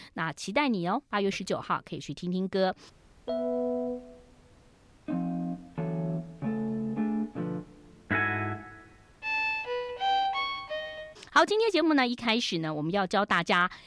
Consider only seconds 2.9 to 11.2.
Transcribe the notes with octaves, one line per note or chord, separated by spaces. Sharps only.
B3 B4 E5
F3 C4 D#4
D3 E3 F#3 B3 A4
C#3 A3 A4
A3 D4 G#4
B2 D3 F3 B3
G#2 E4 F#4 A4 G#5
A5
B4
G5
C#6
D#5